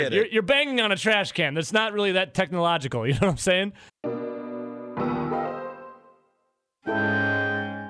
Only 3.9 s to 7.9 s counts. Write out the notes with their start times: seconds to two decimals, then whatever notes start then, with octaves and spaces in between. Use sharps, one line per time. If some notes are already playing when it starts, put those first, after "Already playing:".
4.04 B2 A#3 D4
4.97 A#1 D#2 G3 B3 E6
5.30 G4 A4 B4 D#5 F5
5.45 C5 C6
6.87 G#2 G#3 C#4 E4 A4 G5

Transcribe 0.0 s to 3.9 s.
get You're, you're banging on a trash can. That's not really that technological. You know what I'm saying?